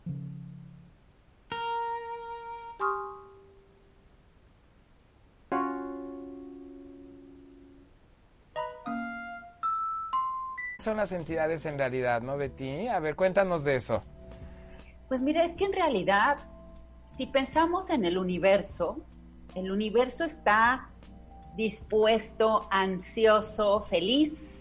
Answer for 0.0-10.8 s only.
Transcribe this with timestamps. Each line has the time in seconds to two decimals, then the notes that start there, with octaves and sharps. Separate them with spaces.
0.06 C#3 F3
1.52 A#4
2.80 G4 G#5 C6 C#6 D#6 F6
5.52 C#4 F4 F#4 C#5
8.56 B4 D#5 A#5 B5
8.86 A#3 C#4 F5 D#6
9.63 E6
10.13 C6
10.58 B6